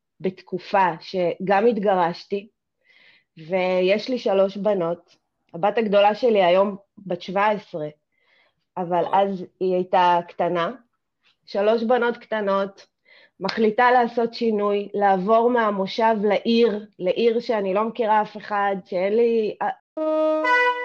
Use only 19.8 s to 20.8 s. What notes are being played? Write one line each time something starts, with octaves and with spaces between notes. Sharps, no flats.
D#4
B4 B5